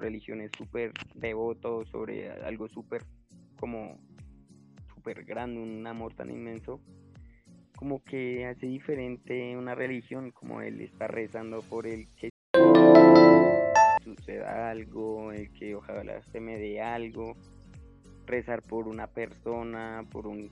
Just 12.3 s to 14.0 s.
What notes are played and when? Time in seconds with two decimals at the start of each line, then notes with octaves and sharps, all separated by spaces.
12.54 D3 F3 C4 E4 C5
12.75 D5
12.95 E5
13.16 E5
13.76 A5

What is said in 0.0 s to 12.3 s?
religión es súper devoto sobre algo súper como súper grande, un amor tan inmenso, como que hace diferente una religión, como él está rezando por el que